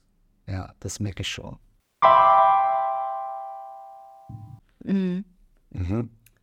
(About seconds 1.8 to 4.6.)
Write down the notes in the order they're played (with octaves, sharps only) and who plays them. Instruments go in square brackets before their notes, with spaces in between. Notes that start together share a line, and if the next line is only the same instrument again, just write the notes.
[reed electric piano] E5 G5 B5 C6 D6